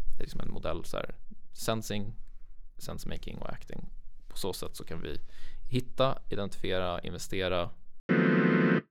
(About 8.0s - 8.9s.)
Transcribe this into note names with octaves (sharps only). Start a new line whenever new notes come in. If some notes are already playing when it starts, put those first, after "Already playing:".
D#3 F3 F#3 A3 B3 C4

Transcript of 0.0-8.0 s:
Det är liksom en modell så här sensing, sensemaking och acting. På så sätt så kan vi hitta, identifiera, investera